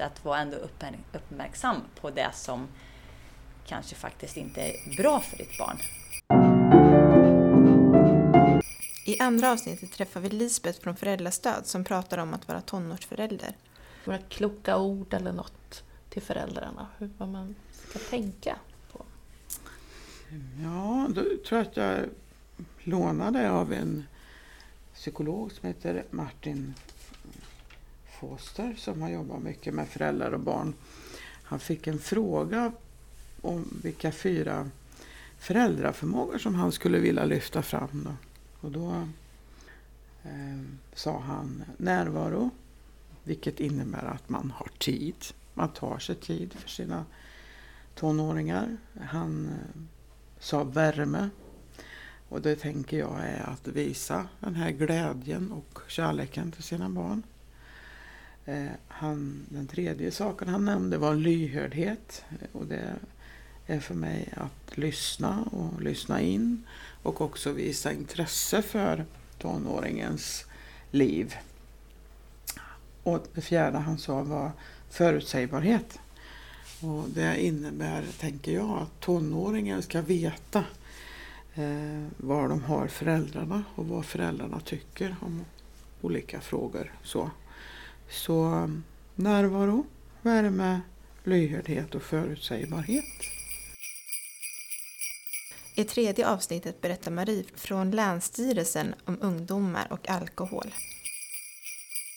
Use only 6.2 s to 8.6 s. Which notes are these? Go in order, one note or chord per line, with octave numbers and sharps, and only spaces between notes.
C#2 B2 F#3 F5
D2 D3 F3 F#5
D5
F2 C3 F3 D5
G1 F2 C3 D#3 G3
D#2 D3 F#3 E5
D2 C#3 F3 F5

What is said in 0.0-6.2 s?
att vara ändå uppmärksam på det som kanske faktiskt inte är bra för ditt barn.